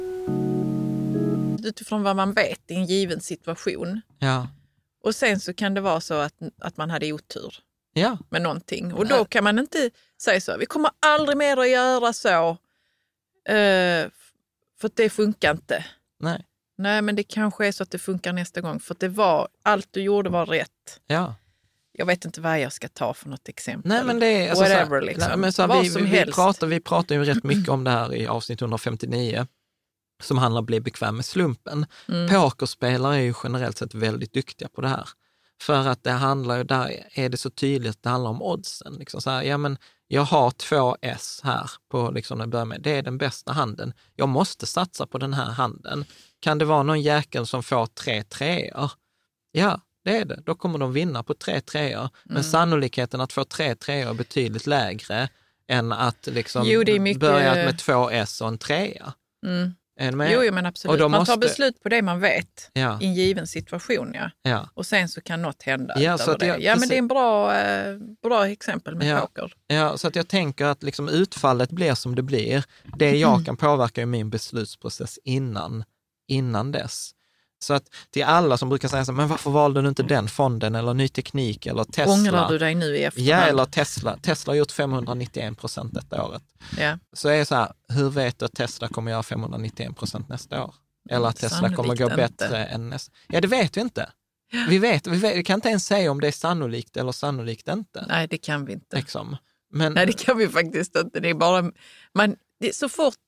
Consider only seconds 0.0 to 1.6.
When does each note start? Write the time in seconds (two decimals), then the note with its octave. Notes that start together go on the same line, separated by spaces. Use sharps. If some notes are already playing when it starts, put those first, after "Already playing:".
Already playing: F#4
0.27 C#3 F#3 A3 D#4
1.14 E4 G#4